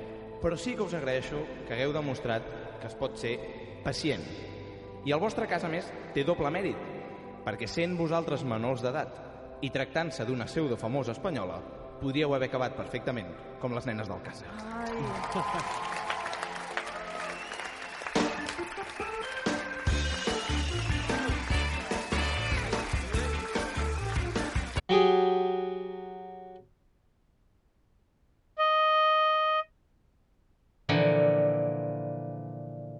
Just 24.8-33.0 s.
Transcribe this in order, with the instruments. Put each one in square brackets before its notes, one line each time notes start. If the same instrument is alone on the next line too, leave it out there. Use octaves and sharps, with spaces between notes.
[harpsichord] F#3 G4 G#4
[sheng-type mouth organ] D#5
[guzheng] A#2 D3 E3 F3 A#3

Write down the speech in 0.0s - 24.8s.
Però sí que us agraeixo que hagueu demostrat que es pot ser pacient. I el vostre cas, a més, té doble mèrit, perquè sent vosaltres menors d'edat i tractant-se d'una pseudo famosa espanyola, podríeu haver acabat perfectament com les nenes del casa. Ai.